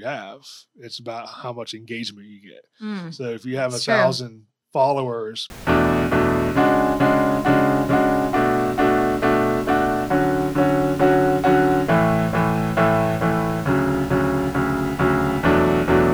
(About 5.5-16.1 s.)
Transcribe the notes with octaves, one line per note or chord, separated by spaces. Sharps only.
E2 B2 A3 D4
E2 B2 A3 D4
C#3 G#3 D4 F#4
C#3 G#3 D4 F#4
C#3 G#3 D4 F#4
C#3 G#3 D4 F#4
B2 A3 D4 F#4
B2 A3 D4 F#4
B2 A3 D4 F#4
B2 A3 D4 F#4
D3 F#3 C#4 F#4
D3 F#3 C#4 F#4
D3 F#3 C#4 F#4
D3 F#3 C#4 F#4
A2 E3 A3
A2 E3 A3
A2 E3 A3
A2 E3 A3
D2 C#3 F#3
D2 C#3 F#3
D2 C#3 F#3
D2 C#3 F#3
E2 B2 F#3 A3 D4
E2 B2 F#3 A3 D4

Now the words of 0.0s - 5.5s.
have; it's about how much engagement you get. Mm. So if you have a true. thousand followers